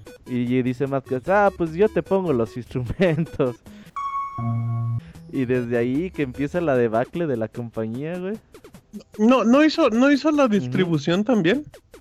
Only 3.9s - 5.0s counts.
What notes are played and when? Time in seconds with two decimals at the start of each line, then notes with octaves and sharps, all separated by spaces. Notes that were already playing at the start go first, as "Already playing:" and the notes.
3.96 C#6
4.38 A#2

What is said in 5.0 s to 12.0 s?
Y desde ahí que empieza la debacle de la compañía, güey. No, no hizo, no hizo la distribución también.